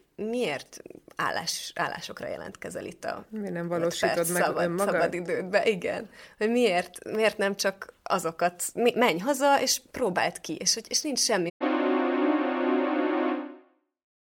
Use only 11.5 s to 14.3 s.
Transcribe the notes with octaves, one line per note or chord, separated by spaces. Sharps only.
C4 D4 D#4 F4 F#4 C#5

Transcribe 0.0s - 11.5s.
miért állás, állásokra jelentkezel itt a Mi nem valósítod meg szabad, önmagad? szabad idődbe? Igen. Hogy miért, miért nem csak azokat, menj haza, és próbáld ki, és, és nincs semmi,